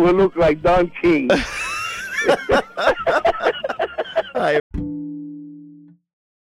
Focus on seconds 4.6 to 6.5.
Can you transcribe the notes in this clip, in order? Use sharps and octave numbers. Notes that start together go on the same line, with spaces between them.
E3 D4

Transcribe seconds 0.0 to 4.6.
will look like Don King. Ay,